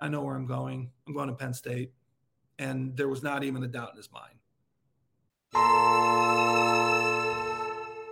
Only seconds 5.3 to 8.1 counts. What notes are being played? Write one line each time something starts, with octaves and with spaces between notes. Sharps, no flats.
A#2 A4 A5 A#5 C6 E6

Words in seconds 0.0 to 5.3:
I know where I'm going. I'm going to Penn State. And there was not even a doubt in his mind.